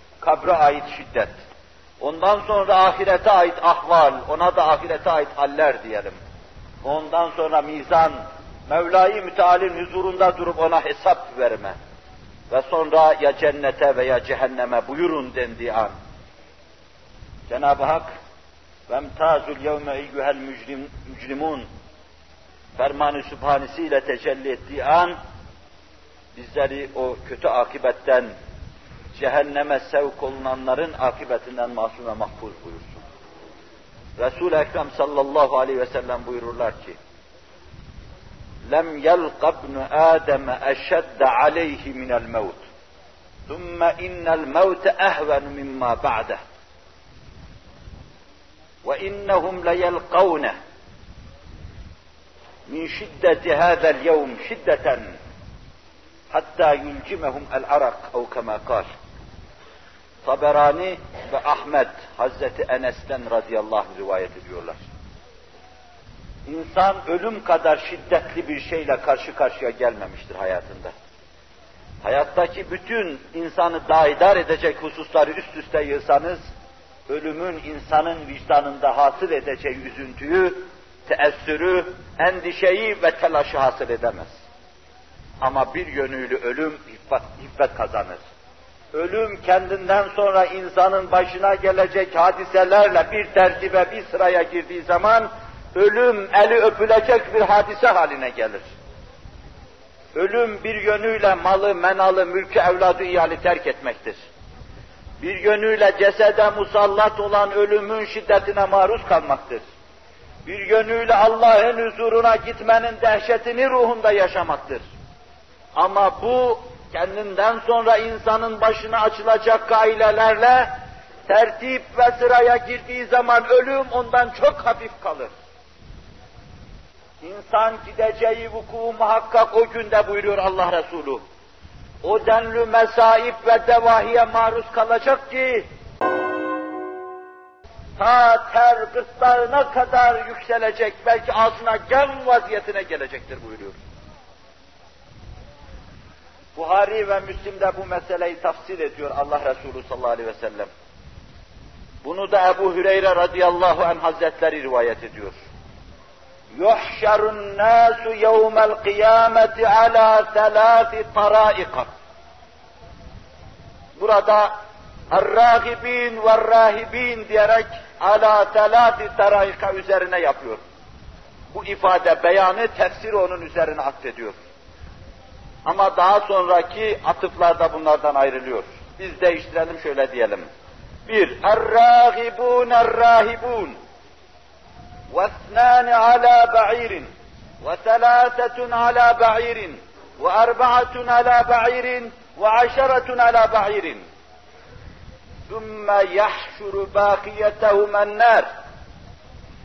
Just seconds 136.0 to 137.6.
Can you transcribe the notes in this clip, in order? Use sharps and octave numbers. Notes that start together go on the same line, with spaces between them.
D#4 F#4 C5 F#5 C6
F#4